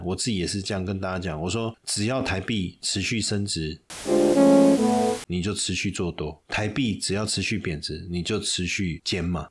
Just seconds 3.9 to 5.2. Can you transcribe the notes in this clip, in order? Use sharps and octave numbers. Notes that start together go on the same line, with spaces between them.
D2 G#3 D4 F4 G4 C5
F3 G#3 A3 C#4
A2 A3 B3